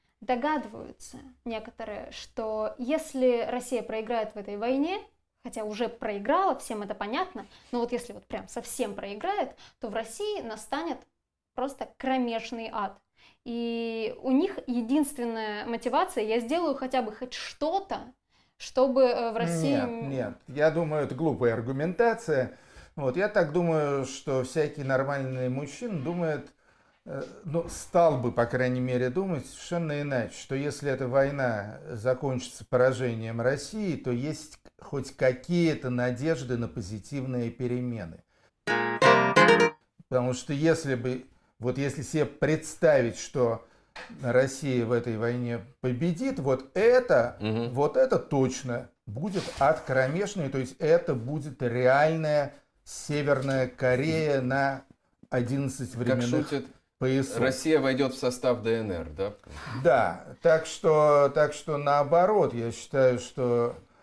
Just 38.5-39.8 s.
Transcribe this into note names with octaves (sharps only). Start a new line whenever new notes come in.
A#2 G#3
F2 C3 G3 A#3 C5
G2 F3 G#3 C5
A#4
A#4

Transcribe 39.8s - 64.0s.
Потому что если бы, вот если себе представить, что Россия в этой войне победит, вот это, угу. вот это точно будет ад кромешный, то есть это будет реальная Северная Корея на 11 временных как шутит, поясов. Россия войдет в состав ДНР, да? Да, так что, так что наоборот, я считаю, что